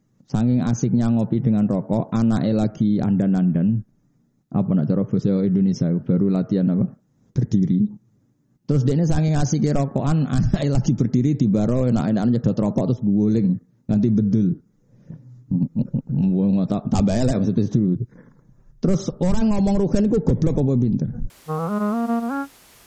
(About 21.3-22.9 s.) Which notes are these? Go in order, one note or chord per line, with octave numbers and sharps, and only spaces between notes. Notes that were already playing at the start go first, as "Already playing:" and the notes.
D#3
E3
G#3
G#3
A#3
A#3
A#3
C#4